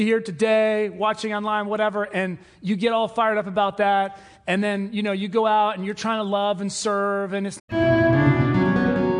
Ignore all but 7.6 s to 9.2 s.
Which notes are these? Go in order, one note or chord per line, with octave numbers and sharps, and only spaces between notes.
A#2 E4
B2
A#2
B2
C#3 D4
B2
B2
F#3 C#4
G3
B3
A#3
F#3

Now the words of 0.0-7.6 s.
here today, watching online, whatever, and you get all fired up about that. And then, you know, you go out and you're trying to love and serve, and it's